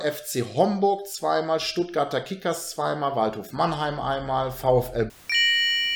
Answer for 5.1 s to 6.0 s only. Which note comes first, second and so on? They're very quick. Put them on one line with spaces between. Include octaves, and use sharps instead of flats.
D7 A#6 F#7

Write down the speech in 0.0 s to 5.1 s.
FC Homburg zweimal, Stuttgarter Kickers zweimal, Waldhof Mannheim einmal, VfL